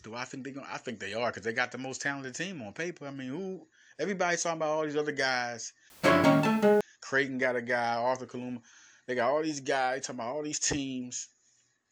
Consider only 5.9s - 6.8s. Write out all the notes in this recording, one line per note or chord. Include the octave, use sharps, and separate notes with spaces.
F#2 D3 F3 E4 C#5 C6
D#3 A#3 C#4
A3 A5
G#3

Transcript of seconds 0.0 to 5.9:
Do I think they're gonna? I think they are because they got the most talented team on paper. I mean, who? Everybody's talking about all these other guys.